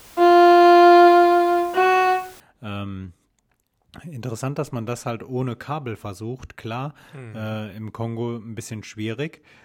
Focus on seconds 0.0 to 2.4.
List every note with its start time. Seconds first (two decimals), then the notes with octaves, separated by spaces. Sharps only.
0.18 F4
1.75 F#4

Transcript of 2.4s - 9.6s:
Ähm, interessant, dass man das halt ohne Kabel versucht. Klar, mhm. äh, im Kongo ein bisschen schwierig.